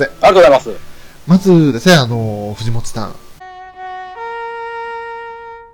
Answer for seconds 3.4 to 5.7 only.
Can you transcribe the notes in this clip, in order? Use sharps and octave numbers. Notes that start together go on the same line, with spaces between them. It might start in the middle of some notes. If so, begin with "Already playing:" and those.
Already playing: F#4
F#4
A#4